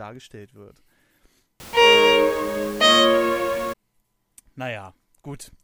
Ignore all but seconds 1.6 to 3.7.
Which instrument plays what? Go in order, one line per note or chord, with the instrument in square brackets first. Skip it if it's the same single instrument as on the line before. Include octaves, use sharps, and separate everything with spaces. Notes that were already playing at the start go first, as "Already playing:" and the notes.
[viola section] G#3 D#4 C#5 [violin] A#4
[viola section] A#3 F4 C#5 [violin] D#5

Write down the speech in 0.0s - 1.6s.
dargestellt wird.